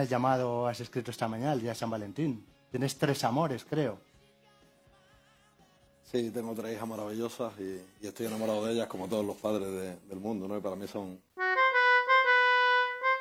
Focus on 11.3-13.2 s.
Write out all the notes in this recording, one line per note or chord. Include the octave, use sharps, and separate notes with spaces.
F#4
C5
B4
C5
B4
C5